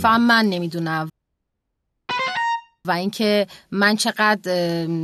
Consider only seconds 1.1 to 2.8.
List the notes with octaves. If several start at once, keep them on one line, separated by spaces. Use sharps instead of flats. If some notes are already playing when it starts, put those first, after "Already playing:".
B4
C5
F#5
A#5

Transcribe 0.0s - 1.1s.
فقط من نمی‌دونم.